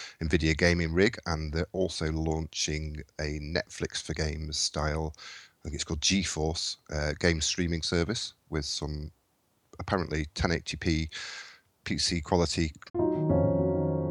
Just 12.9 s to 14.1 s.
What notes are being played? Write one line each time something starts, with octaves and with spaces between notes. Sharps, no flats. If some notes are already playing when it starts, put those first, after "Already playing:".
F4
F#3 D#4
D#3
F2 C#4
F2
F#3
D#3